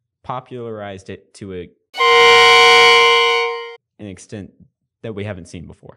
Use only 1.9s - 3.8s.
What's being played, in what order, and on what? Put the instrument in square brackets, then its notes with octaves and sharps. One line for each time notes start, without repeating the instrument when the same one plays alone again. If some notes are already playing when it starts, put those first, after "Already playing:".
[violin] A#4 F#5 [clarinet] C6